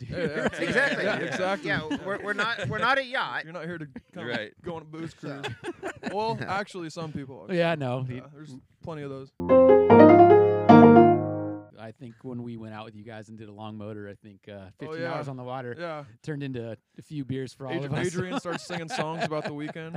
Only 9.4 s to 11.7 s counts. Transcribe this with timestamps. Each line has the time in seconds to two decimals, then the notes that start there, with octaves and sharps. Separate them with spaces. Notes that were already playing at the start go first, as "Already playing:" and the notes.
Already playing: F2 F3
9.49 C4 C5
9.69 G#4
9.89 G#2 F3 A#3 A#4
9.99 D#4 D#5
10.09 F4 F5
10.19 F4
10.30 G#4
10.69 G#2 D#3 A#3 A#4
10.82 A#3 A#4
10.96 F4